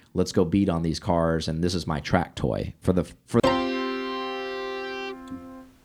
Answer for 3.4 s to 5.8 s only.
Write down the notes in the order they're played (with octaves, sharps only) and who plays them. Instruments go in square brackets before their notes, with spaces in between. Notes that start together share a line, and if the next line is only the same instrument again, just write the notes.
[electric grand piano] C4 F4 C6 [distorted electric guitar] G4 [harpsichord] C5 A#5